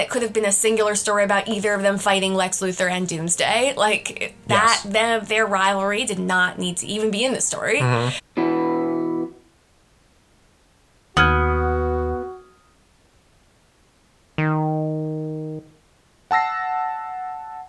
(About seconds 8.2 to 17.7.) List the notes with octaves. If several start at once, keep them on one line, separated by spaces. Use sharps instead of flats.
B2 E3 B3
D#2 B3 F#4 D#6 F6 G#6
D#3
F#5 A5 E6 A#6 C7